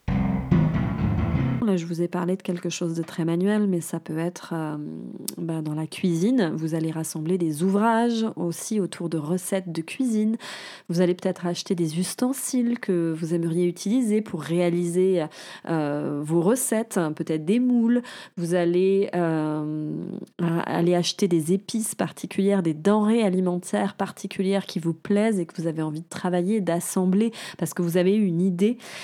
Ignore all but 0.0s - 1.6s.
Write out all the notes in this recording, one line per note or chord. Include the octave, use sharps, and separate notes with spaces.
F1 C2
D#3 G#3 B3
B1 A2 C#3
F2 G#2 D3
E2 A2 E3
C3 E3 A#3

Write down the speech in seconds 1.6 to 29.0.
Là, je vous ai parlé de quelque chose de très manuel, mais ça peut être euh, bah, dans la cuisine. Vous allez rassembler des ouvrages aussi autour de recettes de cuisine. Vous allez peut-être acheter des ustensiles que vous aimeriez utiliser pour réaliser euh, vos recettes, peut-être des moules. Vous allez euh, acheter des épices particulières, des denrées alimentaires particulières qui vous plaisent et que vous avez envie de travailler, d'assembler parce que vous avez une idée.